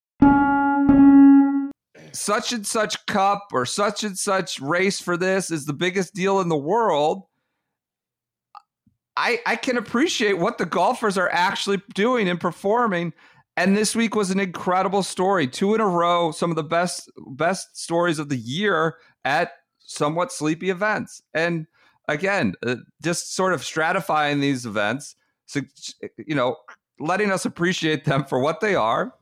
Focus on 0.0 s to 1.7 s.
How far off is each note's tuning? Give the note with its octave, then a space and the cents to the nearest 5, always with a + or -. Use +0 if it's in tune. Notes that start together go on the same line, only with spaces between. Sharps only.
C#4 +20
C#4 +0